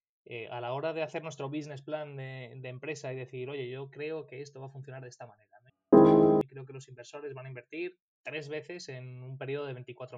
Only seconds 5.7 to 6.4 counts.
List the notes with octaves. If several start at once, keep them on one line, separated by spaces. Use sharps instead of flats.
D#3 G#3 C4 E4 G#4